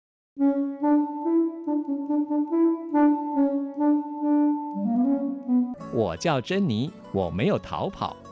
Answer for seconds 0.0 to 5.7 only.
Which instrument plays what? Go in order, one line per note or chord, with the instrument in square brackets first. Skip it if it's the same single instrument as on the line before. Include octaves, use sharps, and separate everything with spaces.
[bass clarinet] C#4
D4
E4
D4
C#4
D4
D4
E4
D4
C#4
D4
D4
G3
A#3
B3
C#4
B3